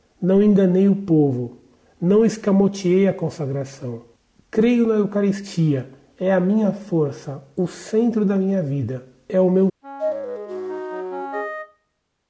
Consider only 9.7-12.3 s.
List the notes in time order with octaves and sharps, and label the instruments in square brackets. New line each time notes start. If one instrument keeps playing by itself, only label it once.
[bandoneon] C#4
[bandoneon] G#2 [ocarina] D#5
[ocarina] C#5
[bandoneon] G#3 [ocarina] B4
[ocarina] G#4
[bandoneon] G#2 [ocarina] F#4
[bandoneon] D#4
F#3
C#4
[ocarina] G#4 [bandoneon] D#5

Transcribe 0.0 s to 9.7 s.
não enganei o povo, não escamoteei a consagração. Creio na Eucaristia, é a minha força, o centro da minha vida, é o meu